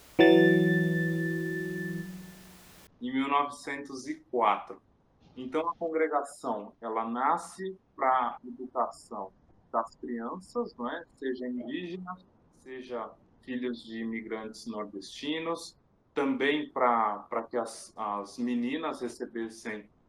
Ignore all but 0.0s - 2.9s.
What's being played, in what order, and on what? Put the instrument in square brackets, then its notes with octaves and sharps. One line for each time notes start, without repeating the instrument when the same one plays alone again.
[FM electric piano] E3 F#3 A6